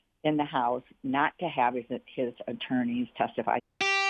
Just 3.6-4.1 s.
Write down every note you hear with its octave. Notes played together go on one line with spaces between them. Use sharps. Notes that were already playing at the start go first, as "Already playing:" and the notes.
G4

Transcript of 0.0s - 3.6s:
in the House not to have his, his attorneys testify.